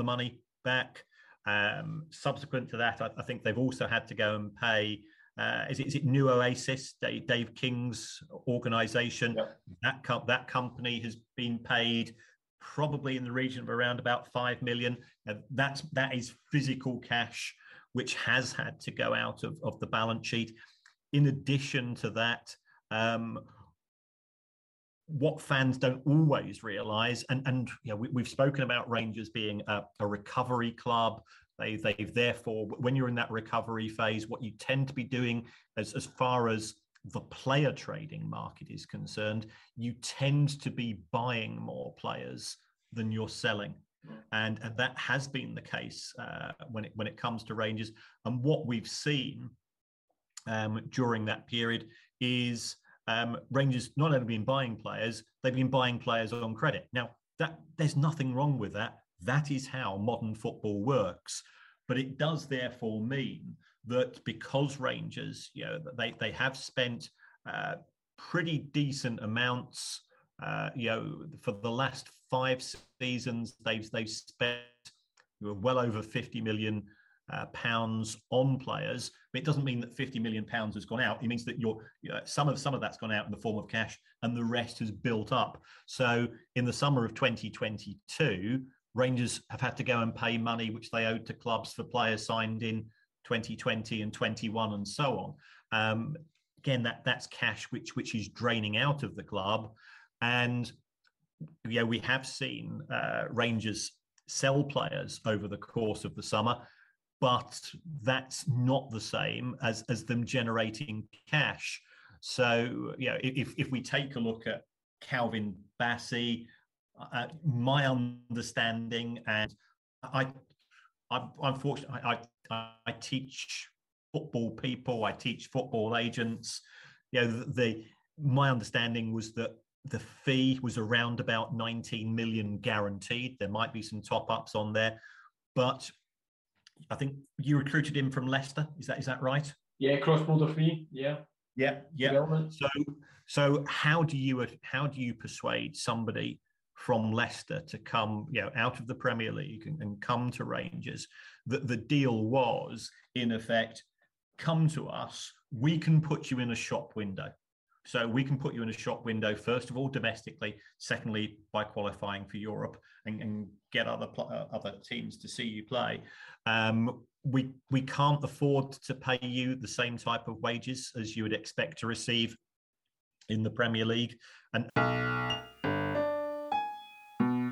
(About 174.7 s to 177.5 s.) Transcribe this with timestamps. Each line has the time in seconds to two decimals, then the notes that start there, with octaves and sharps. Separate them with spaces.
174.76 B1
175.30 F7
175.64 G1
175.95 D4
176.52 G#5
177.20 B2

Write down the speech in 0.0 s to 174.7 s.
the money back. Um, subsequent to that, I, I, think they've also had to go and pay. Uh, is, it, is it New Oasis, Dave, Dave King's organisation? That co- that company has been paid probably in the region of around about five million. Uh, that's that is physical cash which has had to go out of, of the balance sheet. In addition to that, um, what fans don't always realise, and and you know, we, have spoken about Rangers being a, a recovery club. They they've therefore, when you're in that recovery phase, what you tend to be doing, as as far as the player trading market is concerned, you tend to be buying more players than you're selling. And, and that has been the case uh, when it when it comes to Rangers. And what we've seen um, during that period is um, Rangers not only been buying players, they've been buying players on credit. Now, that there's nothing wrong with that. That is how modern football works. But it does therefore mean that because Rangers, you know, they, they have spent uh, pretty decent amounts, uh, you know, for the last five seasons, they've, they've spent well over 50 million uh, pounds on players. But it doesn't mean that 50 million pounds has gone out. It means that you know, some of some of that's gone out in the form of cash, and the rest has built up. So in the summer of 2022, Rangers have had to go and pay money which they owed to clubs for players signed in 2020 and 21 and so on. Um, again, that that's cash which which is draining out of the club, and yeah, we have seen uh, Rangers sell players over the course of the summer, but that's not the same as as them generating cash. So, you know, if if we take a look at Calvin Bassey, uh, my understanding, and I, I unfortunately, I, I, I teach football people, I teach football agents. You know, the, the my understanding was that the fee was around about 19 million guaranteed. There might be some top ups on there, but I think you recruited him from Leicester. Is that is that right? Yeah, cross border fee. Yeah. Yeah, yeah. So, so how do you how do you persuade somebody from Leicester to come, you know, out of the Premier League and, and come to Rangers? That the deal was, in effect, come to us. We can put you in a shop window. So we can put you in a shop window, first of all, domestically, secondly, by qualifying for Europe and, and get other uh, other teams to see you play. Um, we we can't afford to pay you the same type of wages as you would expect to receive in the Premier League, and,